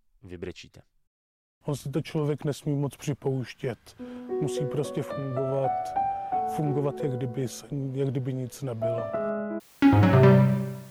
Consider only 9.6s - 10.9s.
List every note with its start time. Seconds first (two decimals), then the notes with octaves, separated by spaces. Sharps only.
9.82 C#4
9.93 G#2
10.03 F#3
10.13 C3
10.23 G3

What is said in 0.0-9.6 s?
vy brečíte. On si to člověk nesmí moc připouštět. Musí prostě fungovat, fungovat, jak kdyby, jak kdyby nic nebylo.